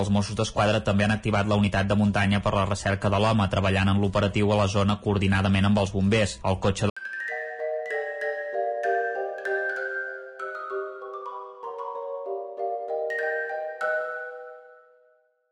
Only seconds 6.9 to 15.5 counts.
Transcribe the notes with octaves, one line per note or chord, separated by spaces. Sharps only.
G6
G#6
A6
A#6
A#4 D#5 F#5 A6 B6
A#4 D#5 F#5
B6
A4 D5 G5 G#6 A#6
A4 D5 G5 G#6 A#6
G4 A#4 D5 F5
G4 A#4 D5 F5 G6 A6
G4 C5 D#5 G5
G#6
G4 C5 D#5 G5 G6 A6
F#6
C5 E5 G5 F6 G6
C5 E5 G5
G4 C5 D#5 E6 F#6
D#6 F6
G4 C5 D#5 C#6 D#6
B4 D#5 G5 C#6
D6
B5 C#6
B4 D#5 G5
A#4 C#5 F#5 A#5 C6
B5 C#6
A#4 C#5 F#5
G4 A#4 D5 F5
G4 A#4 D5 F5
A#4 D#5 G5
A#6
A#4 D#5 G5 G6 A6
B4 D#5 G5
B4 D#5 G5 E6 F#6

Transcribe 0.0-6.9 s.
els Mossos d'Esquadra també han activat la unitat de muntanya per la recerca de l'home, treballant en l'operatiu a la zona coordinadament amb els bombers. El cotxe